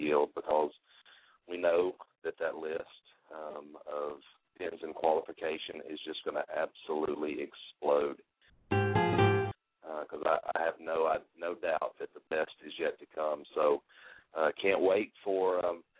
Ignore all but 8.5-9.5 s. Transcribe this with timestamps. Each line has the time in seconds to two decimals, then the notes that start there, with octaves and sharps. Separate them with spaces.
8.71 G#2 G4
8.95 F3 G#4
9.13 G#4
9.18 G#2 G4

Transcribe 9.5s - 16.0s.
because uh, I, I have no I, no doubt that the best is yet to come. So uh, can't wait for um,